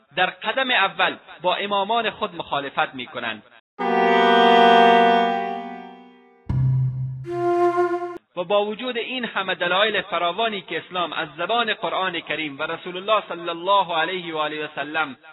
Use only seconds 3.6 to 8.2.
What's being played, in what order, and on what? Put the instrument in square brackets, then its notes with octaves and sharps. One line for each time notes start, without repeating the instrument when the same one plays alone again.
[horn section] F#3 A#3 B3 G4
[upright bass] C3
[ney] F4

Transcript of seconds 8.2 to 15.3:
و با وجود این همه دلایل فراوانی که اسلام از زبان قرآن کریم و رسول الله صلی الله علیه و آله و سلم